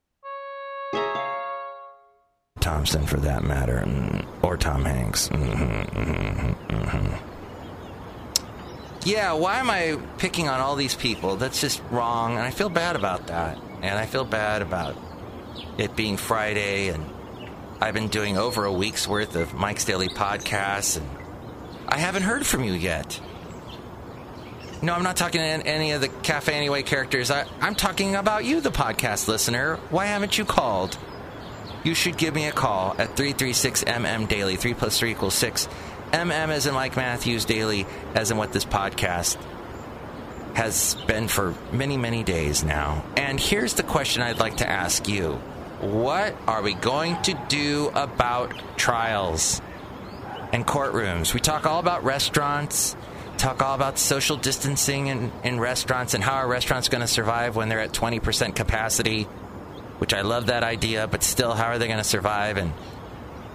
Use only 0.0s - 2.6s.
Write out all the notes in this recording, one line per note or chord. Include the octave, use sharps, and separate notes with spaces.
C#5
G#4 E5 A#5
F5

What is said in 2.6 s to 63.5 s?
Thompson, for that matter. Mm, Or Tom Hanks. Mm-hmm, mm-hmm, mm-hmm. Yeah, why am I picking on all these people? That's just wrong, and I feel bad about that. And I feel bad about it being Friday, and I've been doing over a week's worth of Mike's Daily Podcasts, and I haven't heard from you yet. No, I'm not talking to any of the Cafe Anyway characters. I, I'm talking about you, the podcast listener. Why haven't you called? You should give me a call at 336 MM Daily. 3 plus 3 equals 6. MM as in Mike Matthews Daily, as in what this podcast has been for many, many days now. And here's the question I'd like to ask you What are we going to do about trials and courtrooms? We talk all about restaurants, talk all about social distancing in, in restaurants and how are restaurants going to survive when they're at 20% capacity, which I love that idea, but still, how are they going to survive? And